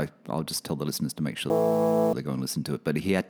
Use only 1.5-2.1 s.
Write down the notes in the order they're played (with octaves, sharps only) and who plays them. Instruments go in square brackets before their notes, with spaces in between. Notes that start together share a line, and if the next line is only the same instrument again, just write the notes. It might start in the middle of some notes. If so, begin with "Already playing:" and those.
Already playing: [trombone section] A2 E3 A3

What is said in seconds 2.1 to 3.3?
they go and listen to it. But he had